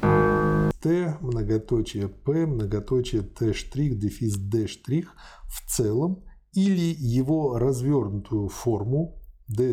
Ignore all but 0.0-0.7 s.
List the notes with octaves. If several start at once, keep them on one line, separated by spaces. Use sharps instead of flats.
G#1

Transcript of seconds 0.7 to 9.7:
T, многоточие P, многоточие T штрих, дефис D штрих в целом или его развернутую форму D